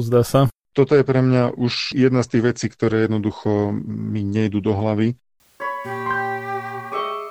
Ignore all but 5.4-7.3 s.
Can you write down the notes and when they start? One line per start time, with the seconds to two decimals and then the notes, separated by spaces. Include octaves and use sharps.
5.60 C#5 B5
5.85 A#2 G4
6.06 C6 G6
6.92 G#4 D#5 E5 C#6 D6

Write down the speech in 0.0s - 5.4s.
zdá sa. Toto je pre mňa už jedna z tých vecí, ktoré jednoducho mi nejdu do hlavy.